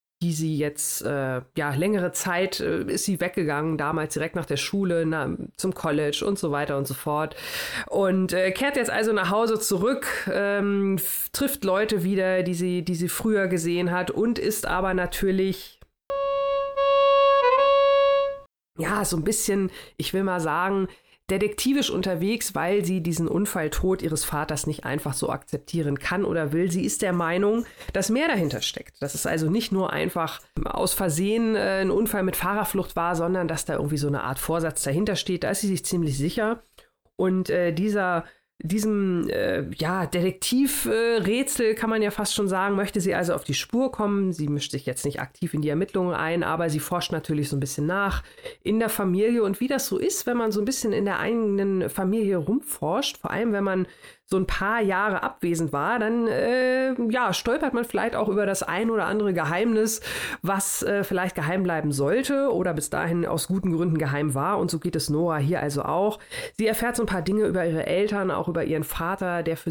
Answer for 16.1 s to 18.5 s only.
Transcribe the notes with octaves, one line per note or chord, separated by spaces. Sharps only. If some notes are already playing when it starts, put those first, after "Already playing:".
Already playing: C#5
C#5
B4
C5
C#5